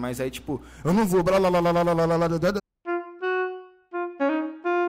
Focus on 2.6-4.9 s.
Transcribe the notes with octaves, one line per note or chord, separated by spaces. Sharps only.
F4
F#4
F4
C#4
D#4
F4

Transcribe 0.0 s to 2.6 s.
Mas aí, tipo, eu não vou, tá